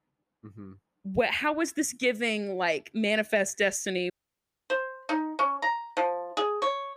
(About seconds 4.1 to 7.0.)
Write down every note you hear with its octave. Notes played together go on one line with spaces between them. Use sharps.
C5
D#4
C#4
A#5
F3
G#4
C#5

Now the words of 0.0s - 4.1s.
hmm What how was this giving like manifest destiny